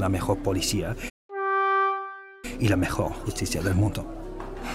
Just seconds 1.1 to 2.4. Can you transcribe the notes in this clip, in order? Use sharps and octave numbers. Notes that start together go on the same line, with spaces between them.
G4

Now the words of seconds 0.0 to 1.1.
la mejor policía